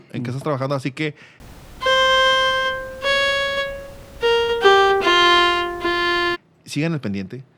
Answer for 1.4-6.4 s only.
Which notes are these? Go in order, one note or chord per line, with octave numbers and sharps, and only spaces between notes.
C5
C#5
A#4
G4
F4
F4